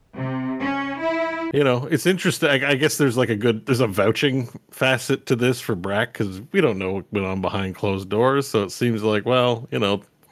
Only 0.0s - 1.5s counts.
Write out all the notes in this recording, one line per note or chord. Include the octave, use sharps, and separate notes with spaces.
C3
C#4
E4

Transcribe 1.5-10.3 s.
you know it's interesting. I, I guess there's like a good there's a vouching facet to this for Brack because we don't know what went on behind closed doors. So it seems like well, you know,